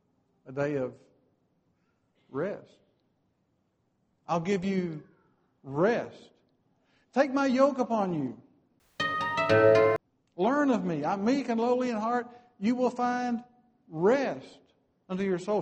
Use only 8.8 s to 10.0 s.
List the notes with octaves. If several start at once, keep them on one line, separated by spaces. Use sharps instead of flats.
D#5
A#5
E5
A2
F4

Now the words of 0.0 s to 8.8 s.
A day of rest. I'll give you rest. Take my yoke upon you.